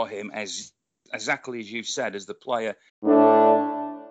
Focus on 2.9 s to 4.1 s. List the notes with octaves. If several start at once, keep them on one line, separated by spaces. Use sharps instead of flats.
A2 A3 D4 A4